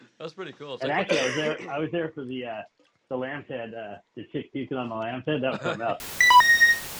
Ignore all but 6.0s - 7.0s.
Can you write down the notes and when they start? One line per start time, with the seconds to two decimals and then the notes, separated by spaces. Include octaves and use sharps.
6.20 B6
6.30 B5
6.40 A#6